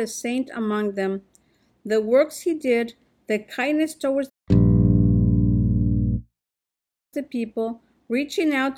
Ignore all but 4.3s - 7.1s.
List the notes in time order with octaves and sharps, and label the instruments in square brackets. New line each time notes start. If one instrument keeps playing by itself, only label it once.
[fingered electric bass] A#1 G2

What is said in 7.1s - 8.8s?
the people, reaching out